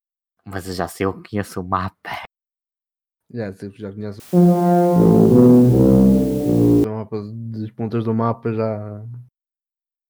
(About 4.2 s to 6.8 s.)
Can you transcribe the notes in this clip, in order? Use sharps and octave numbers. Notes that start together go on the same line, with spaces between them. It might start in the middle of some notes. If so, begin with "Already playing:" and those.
F3
A1
B2
C2
D3
A#1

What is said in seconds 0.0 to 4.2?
Mas eu já sei, eu conheço o mapa. Já, se já conheces